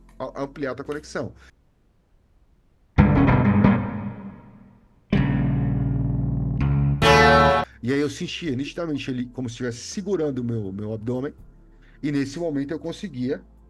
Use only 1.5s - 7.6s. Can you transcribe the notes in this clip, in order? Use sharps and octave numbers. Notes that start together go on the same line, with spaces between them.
C#2 G2 D3 G#3
E1 C#4
F#1 B2 D3 G3
G2 G#3
A#2 G3 G#3
A#1 C#3 G3
C#2
D#2 A#2 C#3 F#3 A3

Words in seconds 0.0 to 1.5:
ampliar a tua conexão.